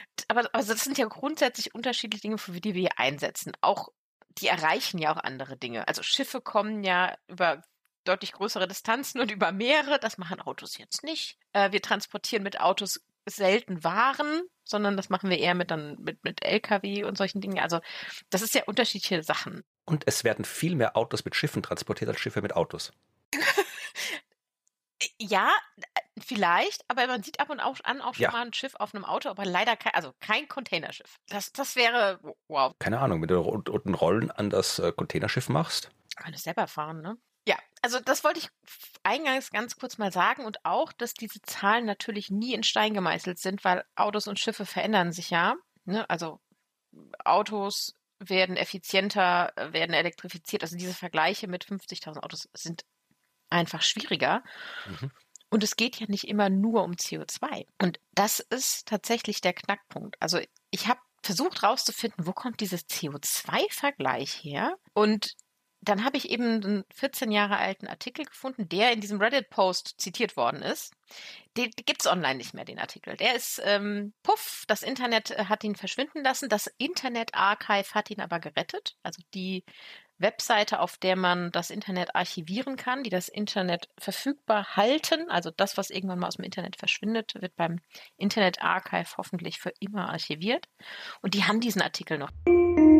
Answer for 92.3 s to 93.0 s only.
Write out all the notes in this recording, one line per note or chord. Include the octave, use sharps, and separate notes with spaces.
F4
D#4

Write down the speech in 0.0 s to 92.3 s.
Aber also das sind ja grundsätzlich unterschiedliche Dinge, für die wir hier einsetzen. Auch die erreichen ja auch andere Dinge. Also Schiffe kommen ja über deutlich größere Distanzen und über Meere. Das machen Autos jetzt nicht. Äh, wir transportieren mit Autos selten Waren, sondern das machen wir eher mit dann mit mit LKW und solchen Dingen. Also das ist ja unterschiedliche Sachen. Und es werden viel mehr Autos mit Schiffen transportiert als Schiffe mit Autos. ja, vielleicht, aber man sieht ab und an auch schon ja. mal ein Schiff auf einem Auto, aber leider kein, also kein Containerschiff. Das, das wäre, wow. Keine Ahnung, wenn du unten Rollen an das äh, Containerschiff machst. Kann es selber fahren, ne? Ja, also das wollte ich eingangs ganz kurz mal sagen und auch, dass diese Zahlen natürlich nie in Stein gemeißelt sind, weil Autos und Schiffe verändern sich ja. Ne? Also Autos werden effizienter, werden elektrifiziert. Also diese Vergleiche mit 50.000 Autos sind einfach schwieriger. Mhm. Und es geht ja nicht immer nur um CO2. Und das ist tatsächlich der Knackpunkt. Also ich habe versucht rauszufinden, wo kommt dieses CO2-Vergleich her? Und dann habe ich eben einen 14 Jahre alten Artikel gefunden, der in diesem Reddit-Post zitiert worden ist. Den, den gibt's online nicht mehr, den Artikel. Der ist ähm, puff, das Internet äh, hat ihn verschwinden lassen. Das Internet Archive hat ihn aber gerettet. Also die Webseite, auf der man das Internet archivieren kann, die das Internet verfügbar halten. Also das, was irgendwann mal aus dem Internet verschwindet, wird beim Internet Archive hoffentlich für immer archiviert. Und die haben diesen Artikel noch.